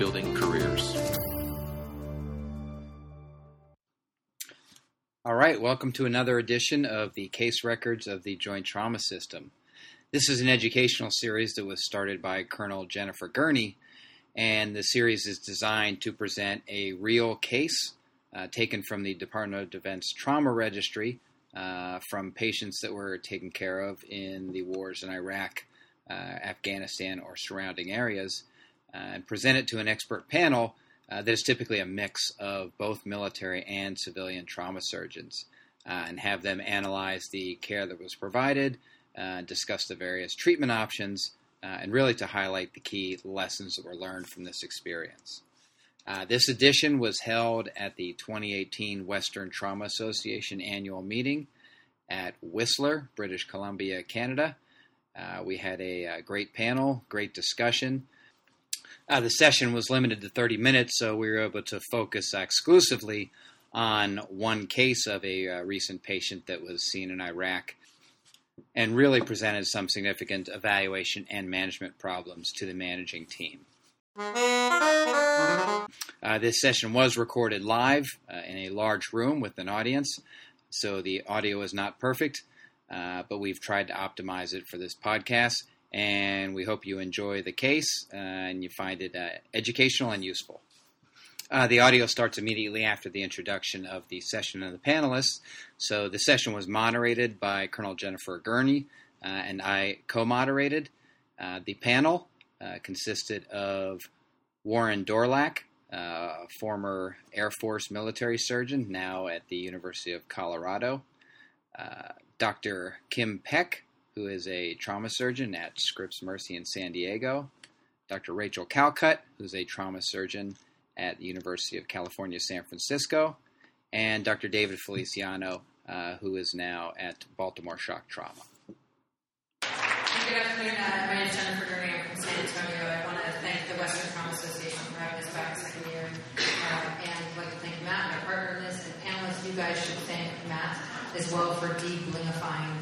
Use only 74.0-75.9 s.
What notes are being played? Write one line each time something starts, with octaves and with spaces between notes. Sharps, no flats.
G#3
B3
F4
D#4
B3
D4
D#3
F3
F#3
G#3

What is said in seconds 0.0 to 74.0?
building careers. All right, welcome to another edition of the Case Records of the Joint Trauma System. This is an educational series that was started by Colonel Jennifer Gurney, and the series is designed to present a real case uh, taken from the Department of Defense Trauma Registry uh, from patients that were taken care of in the wars in Iraq, uh, Afghanistan, or surrounding areas, uh, and present it to an expert panel uh, that is typically a mix of both military and civilian trauma surgeons, uh, and have them analyze the care that was provided, uh, discuss the various treatment options, uh, and really to highlight the key lessons that were learned from this experience. Uh, this edition was held at the 2018 Western Trauma Association annual meeting at Whistler, British Columbia, Canada. Uh, we had a, uh great panel, great discussion. Uh, the session was limited to 30 minutes, so we were able to focus exclusively on one case of a uh, recent patient that was seen in Iraq and really presented some significant evaluation and management problems to the managing team.